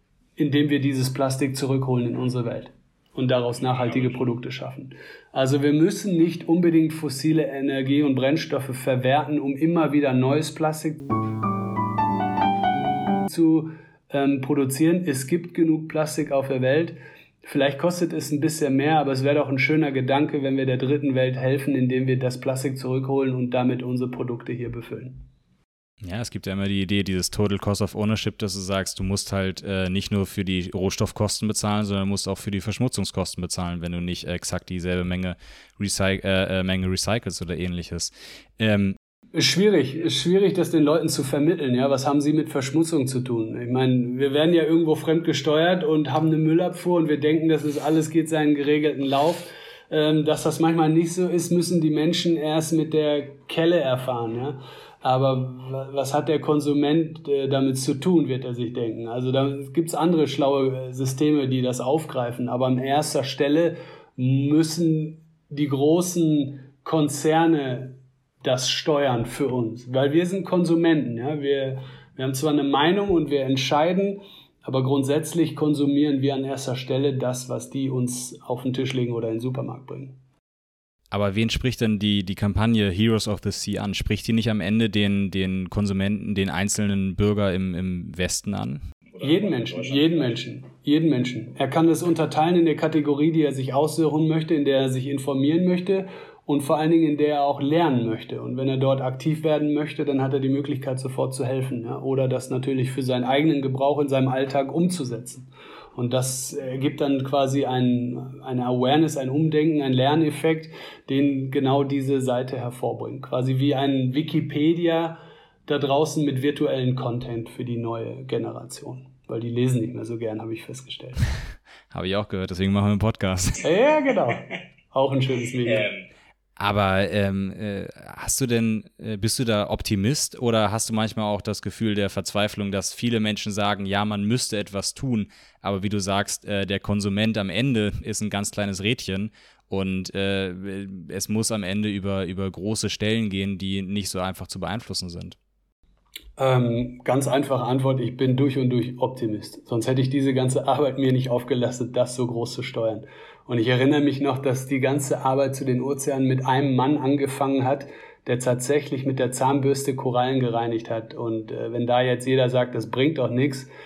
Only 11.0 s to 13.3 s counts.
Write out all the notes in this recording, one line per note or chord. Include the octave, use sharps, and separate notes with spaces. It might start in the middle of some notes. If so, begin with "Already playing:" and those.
Already playing: C#3
A2 C#6
G3 D6
A2 B5
A5
G3
F#5
A5
G3 G5
F#5
C#3
F#5
G3 G5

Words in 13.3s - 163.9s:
zu ähm, produzieren. Es gibt genug Plastik auf der Welt. Vielleicht kostet es ein bisschen mehr, aber es wäre doch ein schöner Gedanke, wenn wir der dritten Welt helfen, indem wir das Plastik zurückholen und damit unsere Produkte hier befüllen. Ja, es gibt ja immer die Idee, dieses Total Cost of Ownership, dass du sagst, du musst halt äh, nicht nur für die Rohstoffkosten bezahlen, sondern musst auch für die Verschmutzungskosten bezahlen, wenn du nicht exakt dieselbe Menge, Recy äh, äh, Menge recycelst oder ähnliches. Ähm, ist schwierig, ist schwierig, das den Leuten zu vermitteln. Ja, was haben sie mit Verschmutzung zu tun? Ich meine, wir werden ja irgendwo fremd gesteuert und haben eine Müllabfuhr und wir denken, dass es alles geht seinen geregelten Lauf. Ähm, dass das manchmal nicht so ist, müssen die Menschen erst mit der Kelle erfahren. Ja. Aber was hat der Konsument äh, damit zu tun, wird er sich denken. Also da gibt's andere schlaue äh, Systeme, die das aufgreifen. Aber an erster Stelle müssen die großen Konzerne das steuern für uns, weil wir sind Konsumenten. Ja? Wir, wir haben zwar eine Meinung und wir entscheiden, aber grundsätzlich konsumieren wir an erster Stelle das, was die uns auf den Tisch legen oder in den Supermarkt bringen. Aber wen spricht denn die, die Kampagne Heroes of the Sea an? Spricht die nicht am Ende den, den Konsumenten, den einzelnen Bürger im, im Westen an? Jeden Menschen, jeden Menschen, jeden Menschen. Er kann es unterteilen in der Kategorie, die er sich aussuchen möchte, in der er sich informieren möchte und vor allen Dingen in der er auch lernen möchte. Und wenn er dort aktiv werden möchte, dann hat er die Möglichkeit, sofort zu helfen ja? oder das natürlich für seinen eigenen Gebrauch in seinem Alltag umzusetzen. Und das ergibt dann quasi ein, eine Awareness, ein Umdenken, ein Lerneffekt, den genau diese Seite hervorbringt. Quasi wie ein Wikipedia da draußen mit virtuellen Content für die neue Generation. Weil die lesen nicht mehr so gern, habe ich festgestellt. habe ich auch gehört, deswegen machen wir einen Podcast. Ja, genau. Auch ein schönes Medium. Aber ähm, äh, hast du denn, äh, bist du da Optimist oder hast du manchmal auch das Gefühl der Verzweiflung, dass viele Menschen sagen, ja, man müsste etwas tun, aber wie du sagst, äh, der Konsument am Ende ist ein ganz kleines Rädchen und äh, es muss am Ende über, über große Stellen gehen, die nicht so einfach zu beeinflussen sind? Ähm, ganz einfache Antwort, ich bin durch und durch Optimist. Sonst hätte ich diese ganze Arbeit mir nicht aufgelastet, das so groß zu steuern. Und ich erinnere mich noch, dass die ganze Arbeit zu den Ozeanen mit einem Mann angefangen hat, der tatsächlich mit der Zahnbürste Korallen gereinigt hat. Und äh, wenn da jetzt jeder sagt, das bringt doch nichts,